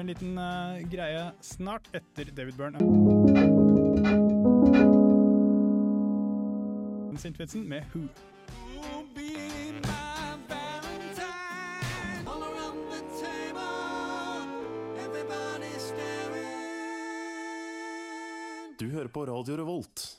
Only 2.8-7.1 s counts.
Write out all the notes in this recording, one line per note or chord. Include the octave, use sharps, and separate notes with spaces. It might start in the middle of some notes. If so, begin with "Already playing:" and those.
Already playing: F3 G#3
G#2
G#3
C#4
D#3
G#3
G#3
G#3
G#3
G#3
B3
C#4
G#3